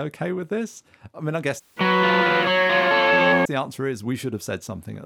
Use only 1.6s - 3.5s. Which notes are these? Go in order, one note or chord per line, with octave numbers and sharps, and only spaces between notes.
F#3 B4
F4
F#3
F#3 C#5
F4
A4
F2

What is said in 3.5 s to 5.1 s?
the answer is we should have said something at